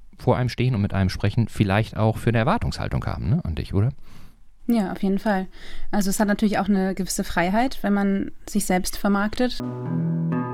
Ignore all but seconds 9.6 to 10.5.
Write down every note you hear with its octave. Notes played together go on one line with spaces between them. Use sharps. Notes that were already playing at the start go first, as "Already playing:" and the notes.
Already playing: B2 D4
E2
B2